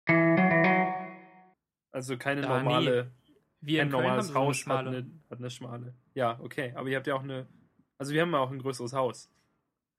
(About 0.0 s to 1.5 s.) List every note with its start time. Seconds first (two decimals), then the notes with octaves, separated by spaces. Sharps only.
0.09 E3
0.37 F#3
0.51 E3
0.64 F#3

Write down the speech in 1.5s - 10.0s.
Also keine Ah, normale, Wir kein in Köln haben normales so eine Haus hat eine, hat eine schmale. Ja, okay. Aber ihr habt ja auch eine, also wir haben ja auch ein größeres Haus.